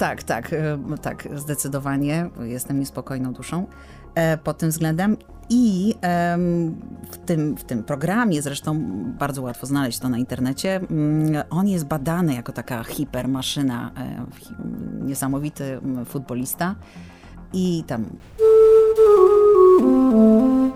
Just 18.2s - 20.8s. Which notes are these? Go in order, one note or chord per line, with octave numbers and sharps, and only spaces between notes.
A4
A4
G#4
F#4
G#4
F#4
A3
C4
A3
C4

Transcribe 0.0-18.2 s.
E, tak, tak, e, tak, zdecydowanie. Jestem niespokojną duszą e, pod tym względem. I w, tym, w tym programie, zresztą bardzo łatwo znaleźć to na internecie, mm, on jest badany jako taka hipermaszyna, e, niesamowity mm, futbolista i tam